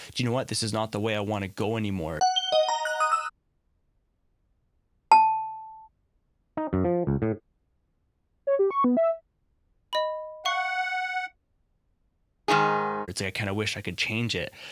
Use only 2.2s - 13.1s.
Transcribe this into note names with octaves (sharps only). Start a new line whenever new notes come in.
F#5
G7
D#5
A#5
F#6
D#6
E6
A5
D#4
F#2
F3
C#2
A2
C#5
G4
C#6
B3
E5
D#5 B5
F5 F#5 C#6
G#2 D#3 D#4 G#4